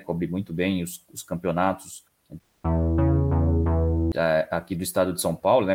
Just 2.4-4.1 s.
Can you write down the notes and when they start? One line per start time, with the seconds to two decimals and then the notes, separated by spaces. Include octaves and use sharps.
2.64 E2
2.98 C#3
3.31 E2
3.66 E2